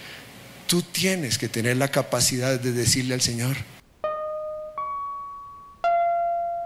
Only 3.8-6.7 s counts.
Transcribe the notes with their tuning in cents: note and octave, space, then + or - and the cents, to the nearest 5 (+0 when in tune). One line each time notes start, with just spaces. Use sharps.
D#5 -20
C#6 +25
F5 -25